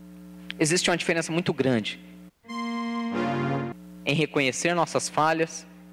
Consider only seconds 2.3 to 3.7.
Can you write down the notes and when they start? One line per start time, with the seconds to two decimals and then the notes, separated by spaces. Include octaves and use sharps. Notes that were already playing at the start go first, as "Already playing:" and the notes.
2.48 A#3 C6
3.11 G2 C#3 F4